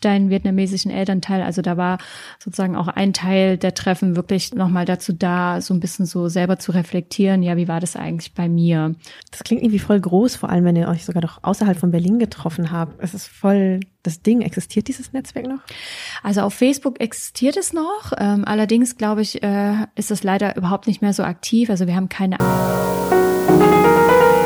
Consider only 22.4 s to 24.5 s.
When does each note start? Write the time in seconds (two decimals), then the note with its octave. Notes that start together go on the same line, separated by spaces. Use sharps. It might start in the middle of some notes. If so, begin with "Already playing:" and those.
Already playing: C#2 B2 F#3 A#4
23.12 F#4
23.48 E2 D#3 F#3 F#4
23.61 G#4
23.72 G#4
23.84 A#4
23.96 A#4
24.09 B4
24.20 A#4